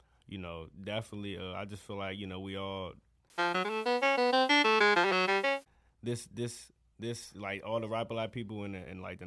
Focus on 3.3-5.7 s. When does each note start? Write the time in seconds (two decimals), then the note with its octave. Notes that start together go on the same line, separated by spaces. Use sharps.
3.38 F3
3.54 F#3
3.64 G#3
3.69 A3
3.85 B3
4.02 C#4
4.17 B3
4.33 C4
4.49 D4
4.64 A3
4.80 G#3
4.96 F3
5.04 G3
5.12 F#3
5.27 G3
5.43 C#4